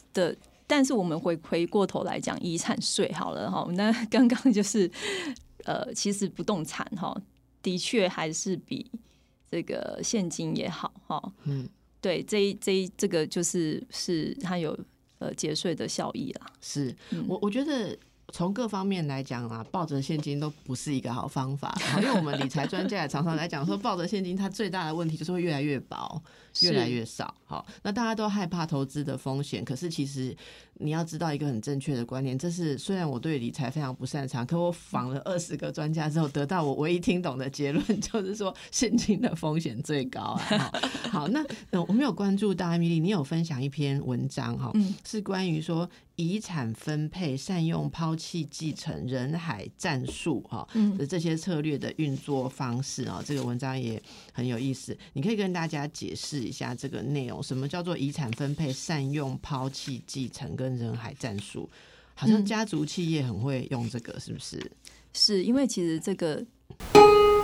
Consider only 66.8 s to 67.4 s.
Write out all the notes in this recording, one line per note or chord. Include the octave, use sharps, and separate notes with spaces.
G#4